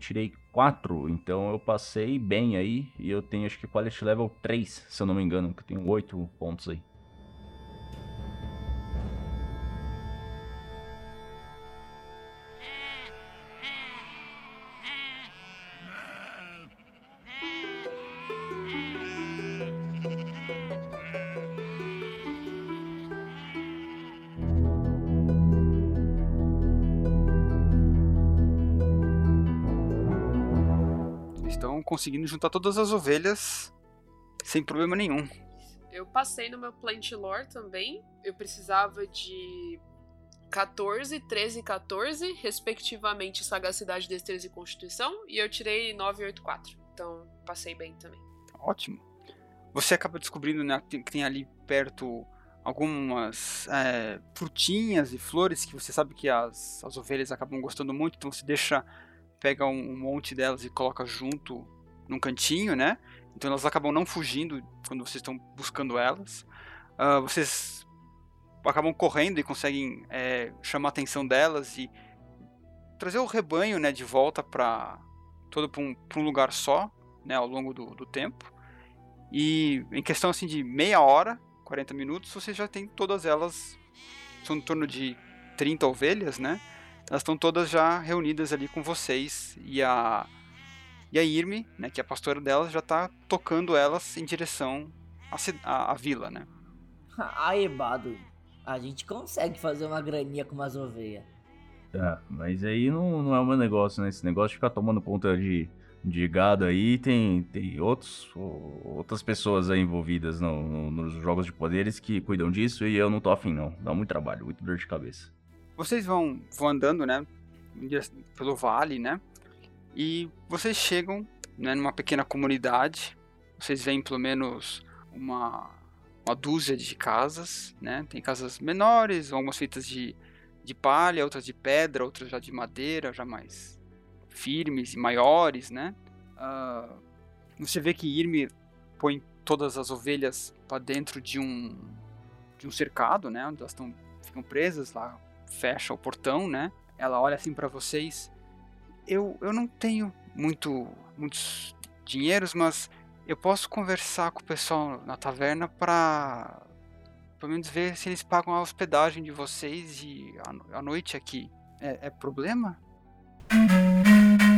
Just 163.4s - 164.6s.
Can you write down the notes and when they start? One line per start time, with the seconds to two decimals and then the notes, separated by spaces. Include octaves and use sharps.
163.51 A3
163.68 F#3
164.04 G#3
164.39 G#3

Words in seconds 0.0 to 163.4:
tirei 4. Então eu passei bem aí. E eu tenho acho que Quality Level 3, se eu não me engano, que eu tenho 8 pontos aí. Conseguindo juntar todas as ovelhas sem problema nenhum. Eu passei no meu plant lore também. Eu precisava de 14, 13 e 14, respectivamente sagacidade, destreza e constituição, e eu tirei 9 e 8, 4. Então, passei bem também. Ótimo. Você acaba descobrindo né, que tem ali perto algumas é, frutinhas e flores que você sabe que as, as ovelhas acabam gostando muito, então você deixa, pega um, um monte delas e coloca junto num cantinho, né? Então elas acabam não fugindo quando vocês estão buscando elas. Uh, vocês acabam correndo e conseguem é, chamar a atenção delas e trazer o rebanho né, de volta para todo para um, um, lugar só né, ao longo do, do, tempo. E em questão assim de meia hora, 40 minutos, você já tem todas elas, são em torno de 30 ovelhas, né? Elas estão todas já reunidas ali com vocês e a e a Irme, né, que é a pastora delas, já está tocando elas em direção à, à, à vila, né? Aí, Bado, a gente consegue fazer uma graninha com umas ovelhas. É, mas aí não, não é o meu negócio, né? Esse negócio de ficar tomando conta de, de gado aí, tem, tem outros, outras pessoas aí envolvidas no, no, nos jogos de poderes que cuidam disso e eu não tô afim, não. Dá muito trabalho, muito dor de cabeça. Vocês vão, vão andando, né? Pelo vale, né? E vocês chegam né, numa pequena comunidade. Vocês veem pelo menos uma, uma dúzia de casas, né? Tem casas menores, algumas feitas de, de palha, outras de pedra, outras já de madeira, já mais firmes e maiores, né? Uh, você vê que Irme põe todas as ovelhas para dentro de um de um cercado, né? Onde elas estão ficam presas lá, fecha o portão, né? Ela olha assim para vocês eu, eu não tenho muito, muitos dinheiros, mas eu posso conversar com o pessoal na taverna para pelo menos ver se eles pagam a hospedagem de vocês e a, a noite aqui. É, é, problema?